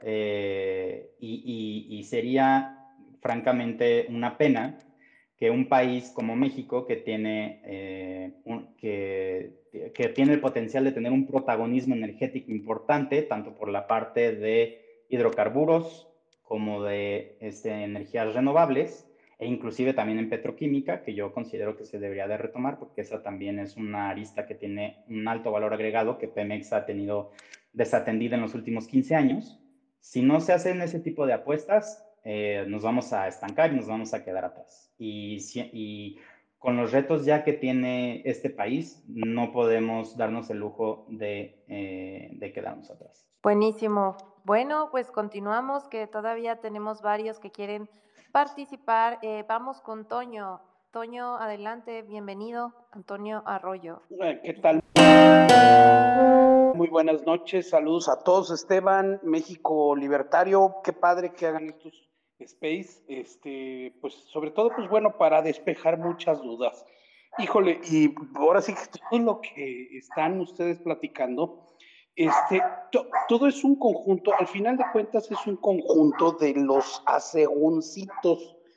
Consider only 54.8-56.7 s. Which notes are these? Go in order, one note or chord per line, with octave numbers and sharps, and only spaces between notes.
F3 C4 D#4
A#2 B3
C4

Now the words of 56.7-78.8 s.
Muy buenas noches, saludos a todos, Esteban, México Libertario, qué padre que hagan estos Space, este, pues sobre todo, pues bueno, para despejar muchas dudas. Híjole, y ahora sí que todo lo que están ustedes platicando, este, todo es un conjunto, al final de cuentas es un conjunto de los aseguncitos